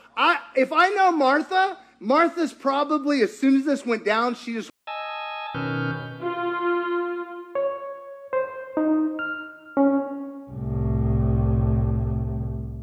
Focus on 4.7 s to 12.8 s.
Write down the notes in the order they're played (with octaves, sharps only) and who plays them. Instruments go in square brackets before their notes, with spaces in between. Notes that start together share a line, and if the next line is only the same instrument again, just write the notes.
[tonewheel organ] D#5 G#5 A5 E6
B2 D#3 C#4 B4 F6 G6
[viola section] F4
[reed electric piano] C#5
C5
D#4
F6
C#4
[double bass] C2 A2